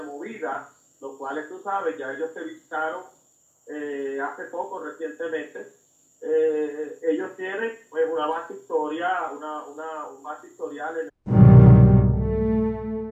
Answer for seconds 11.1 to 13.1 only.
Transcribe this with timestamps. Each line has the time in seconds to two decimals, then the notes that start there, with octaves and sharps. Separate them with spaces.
11.27 C2 G#2 B2 D#3 F#3 G3
12.12 A3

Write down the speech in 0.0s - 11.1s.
Movida, los cuales tú sabes, ya ellos se visitaron eh, hace poco, recientemente. Eh, ellos tienen pues, una base historia, una, una, un base historial en